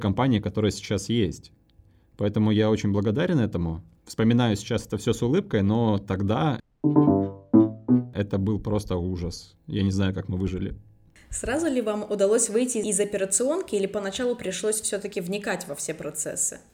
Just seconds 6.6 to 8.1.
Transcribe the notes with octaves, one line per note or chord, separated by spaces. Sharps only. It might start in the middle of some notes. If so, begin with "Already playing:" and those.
D3
D3
G2
A2
B2